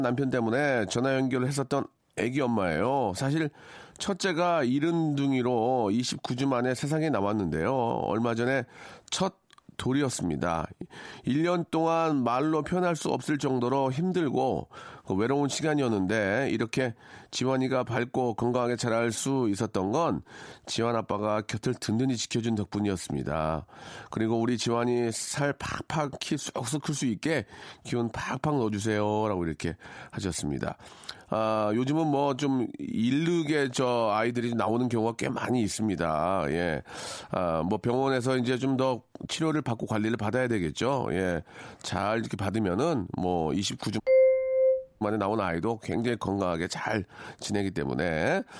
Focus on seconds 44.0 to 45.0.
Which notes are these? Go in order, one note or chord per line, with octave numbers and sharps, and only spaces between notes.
C5